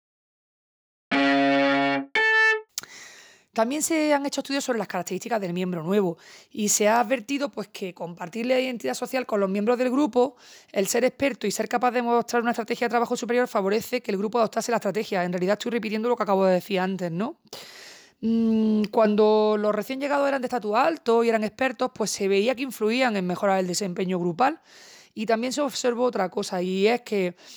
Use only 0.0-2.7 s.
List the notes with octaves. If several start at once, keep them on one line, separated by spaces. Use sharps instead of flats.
C#3 C#4
A4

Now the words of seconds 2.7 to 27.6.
También se han hecho estudios sobre las características del miembro nuevo y se ha advertido pues, que compartir la identidad social con los miembros del grupo, el ser experto y ser capaz de mostrar una estrategia de trabajo superior favorece que el grupo adoptase la estrategia. En realidad estoy repitiendo lo que acabo de decir antes, ¿no? Mm, cuando los recién llegados eran de estatus alto y eran expertos, pues se veía que influían en mejorar el desempeño grupal. Y también se observó otra cosa, y es que